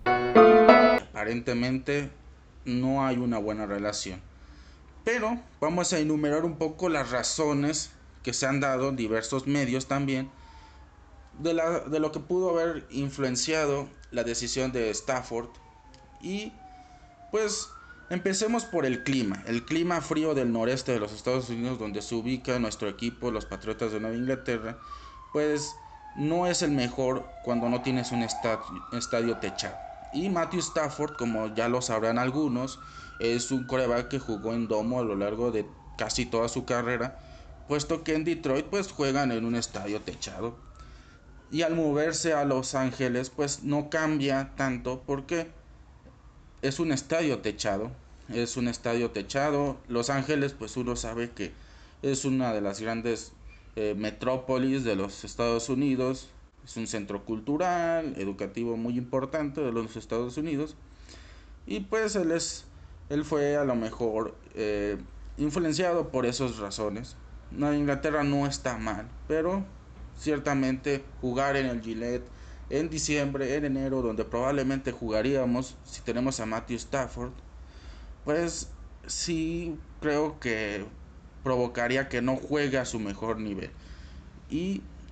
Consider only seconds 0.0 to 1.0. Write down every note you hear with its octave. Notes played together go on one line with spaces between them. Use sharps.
B2 F#4
A3 F4 D#6
B3 E5